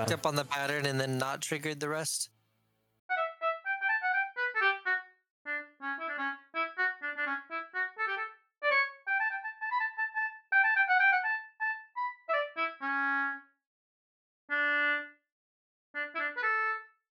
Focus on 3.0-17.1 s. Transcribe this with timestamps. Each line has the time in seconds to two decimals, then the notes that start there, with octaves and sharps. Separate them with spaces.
3.10 F#5
3.17 E5
3.42 E5
3.66 G5
3.81 G5
3.89 A5
4.03 F#5
4.14 G5
4.37 B4
4.55 A4
4.62 G4
4.86 F#4
5.46 D4
5.82 C#4
5.99 E4
6.09 D4
6.18 C#4
6.55 E4
6.78 F#4
7.03 D4
7.17 D4
7.27 C#4
7.51 E4
7.75 F#4
7.99 A4
8.08 G4
8.17 A4
8.63 D5
8.71 C#5
9.07 G5
9.20 A5
9.31 G5
9.44 A5
9.62 A5
9.72 B5
9.80 A5
9.98 A5
10.16 A5
10.52 G5
10.64 A5
10.76 G5
10.89 F#5
11.00 G5
11.12 F#5
11.24 A5
11.61 A5
11.97 B5
12.29 E5
12.33 D5
12.57 E4
12.82 C#4
14.51 D4
15.95 D4
16.15 E4
16.19 D4
16.37 B4
16.43 A4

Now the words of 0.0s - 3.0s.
Picked up on the pattern and then not triggered the rest.